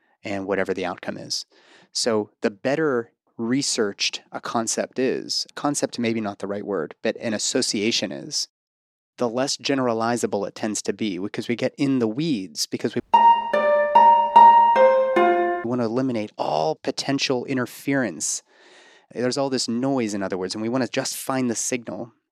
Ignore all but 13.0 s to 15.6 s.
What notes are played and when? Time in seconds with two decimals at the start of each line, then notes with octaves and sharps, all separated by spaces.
13.14 A#5
13.53 D5
13.95 A#5
14.36 A#5
14.76 C5
15.16 F4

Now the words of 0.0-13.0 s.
and whatever the outcome is. So, the better researched a concept is, concept maybe not the right word, but an association is, the less generalizable it tends to be because we get in the weeds because we